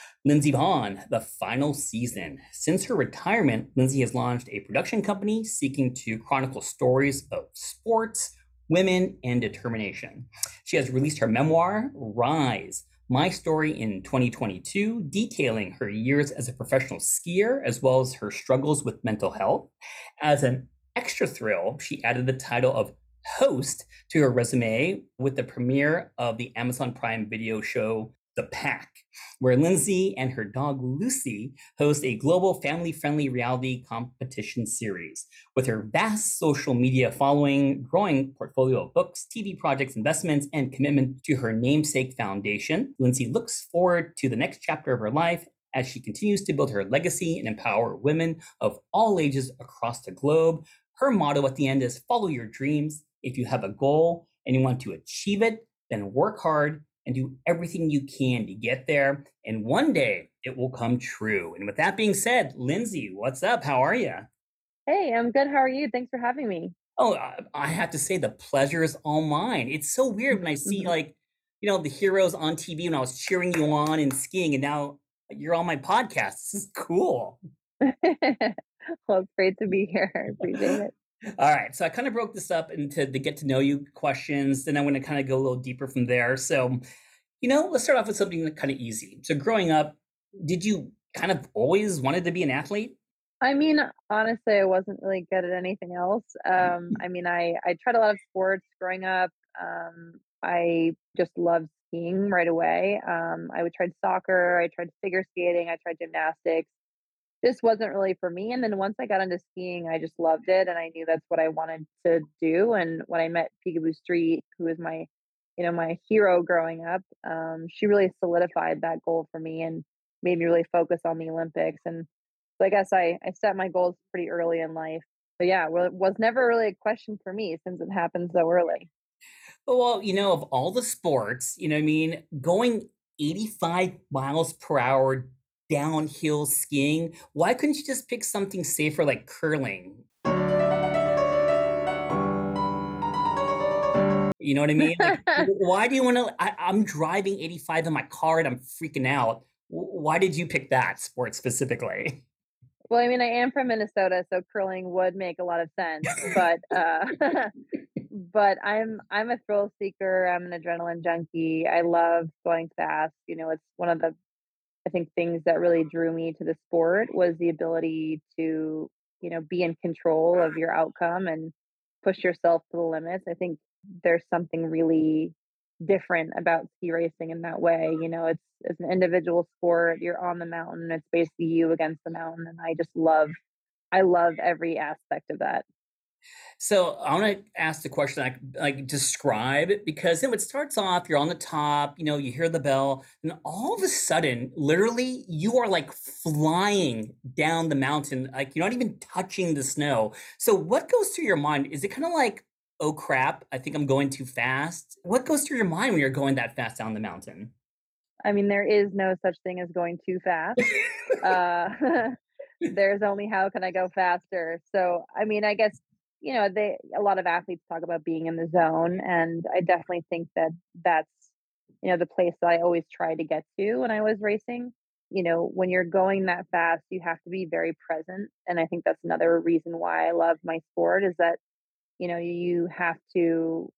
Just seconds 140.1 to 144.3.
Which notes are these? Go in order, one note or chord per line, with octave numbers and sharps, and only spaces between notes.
D2 D3 F#3 C#5
D5
D5
E5
F#5
F#5
E5
D5
C#5
D5
E5
F#5
E2 D3 G3 C#6
B5
A#5
B5
A#5
C#5
C#5
D5
D5
C#5
D2 D3 G3 D5
C#5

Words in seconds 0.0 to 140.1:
Lindsey Vonn, The Final Season. Since her retirement, Lindsey has launched a production company seeking to chronicle stories of sports, women, and determination. She has released her memoir, Rise my story in 2022, detailing her years as a professional skier as well as her struggles with mental health. As an extra thrill, she added the title of host to her resume with the premiere of the Amazon Prime video show the Pack, where Lindsey and her dog Lucy host a global family friendly reality competition series. With her vast social media following, growing portfolio of books, TV projects, investments, and commitment to her namesake foundation, Lindsey looks forward to the next chapter of her life as she continues to build her legacy and empower women of all ages across the globe. Her motto at the end is follow your dreams. If you have a goal and you want to achieve it, then work hard and do everything you can to get there. And one day it will come true. And with that being said, Lindsey, what's up? How are you? Hey, I'm good. How are you? Thanks for having me. Oh, I have to say the pleasure is all mine. It's so weird when I see mm-hmm. like, you know, the heroes on TV when I was cheering you on and skiing, and now you're on my podcast. This is cool. well, it's great to be here. I appreciate it. All right. So I kind of broke this up into the get to know you questions. Then I'm going to kind of go a little deeper from there. So, you know, let's start off with something kind of easy. So growing up, did you kind of always wanted to be an athlete? I mean, honestly, I wasn't really good at anything else. Um, I mean, I, I tried a lot of sports growing up. Um, I just loved skiing right away. Um, I would try soccer. I tried figure skating. I tried gymnastics this wasn't really for me. And then once I got into skiing, I just loved it. And I knew that's what I wanted to do. And when I met Picabo Street, who was my, you know, my hero growing up, um, she really solidified that goal for me and made me really focus on the Olympics. And so I guess I, I set my goals pretty early in life. But yeah, well, it was never really a question for me since it happened so early. Well, you know, of all the sports, you know, I mean, going 85 miles per hour downhill skiing. Why couldn't you just pick something safer like curling?